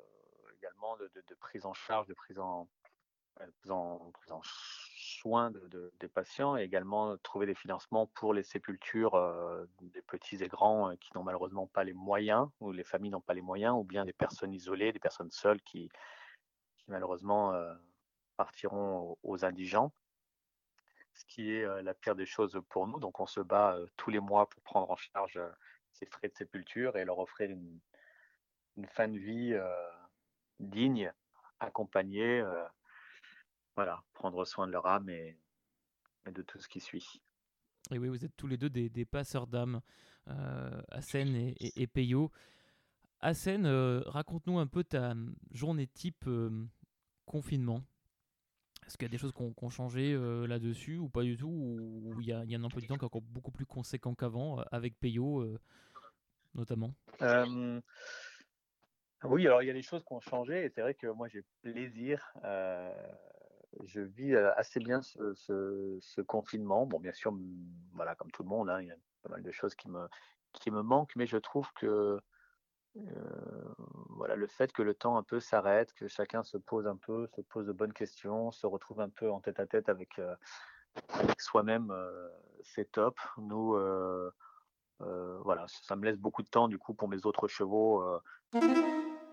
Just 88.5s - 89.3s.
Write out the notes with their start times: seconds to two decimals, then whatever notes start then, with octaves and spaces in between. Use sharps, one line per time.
88.54 A#3
88.61 E4
88.68 C4
88.74 E4
88.81 D#4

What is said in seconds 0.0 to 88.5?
également de, prise en charge, de prise en, soin de, des patients et également trouver des financements pour les sépultures des petits et grands qui n'ont malheureusement pas les moyens ou les familles n'ont pas les moyens ou bien des personnes isolées, des personnes seules qui, malheureusement euh, partiront aux, indigents, ce qui est euh, la pire des choses pour nous. Donc on se bat euh, tous les mois pour prendre en charge ces frais de sépulture et leur offrir une, fin de vie digne, accompagnée, voilà, prendre soin de leur âme et, de tout ce qui suit. Et oui, vous êtes tous les deux des, passeurs d'âme, euh, et, et, et Peyo. raconte-nous un peu ta journée type confinement Est-ce qu'il y a des choses qui ont, changé euh, là-dessus ou pas du tout Ou il y y a, un emploi du temps qui est encore beaucoup plus conséquent qu'avant, euh, avec Peyo euh, notamment? Oui, alors il y a des choses qui ont changé et c'est vrai que moi j'ai plaisir. je vis assez bien ce, ce, confinement. Bon, bien sûr, voilà, comme tout le monde, hein, il y a pas mal de choses qui me, qui me manquent, mais je trouve que euh, voilà, le fait que le temps un peu s'arrête, que chacun se pose un peu, se pose de bonnes questions, se retrouve un peu en tête à tête avec, euh, avec soi-même, euh, c'est top. Nous, voilà, ça me laisse beaucoup de temps du coup pour mes autres chevaux.